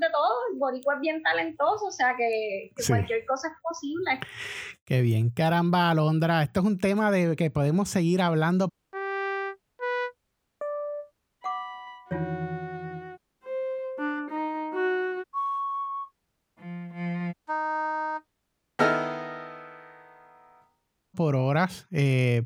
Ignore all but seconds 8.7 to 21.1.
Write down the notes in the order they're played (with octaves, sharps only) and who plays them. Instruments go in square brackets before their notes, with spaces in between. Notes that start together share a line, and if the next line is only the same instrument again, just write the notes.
[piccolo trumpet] G4
B4
[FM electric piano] D5
[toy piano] F#5 D6 [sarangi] B5
[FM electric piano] F2 D#3 E3 [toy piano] D4 F4 C#5 [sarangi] F#4
[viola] C5
D4
D#4
F#4
[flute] C#6
[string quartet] F3
F3
[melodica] D#4
[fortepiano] D#3 B3 E4 A4 D#5 F6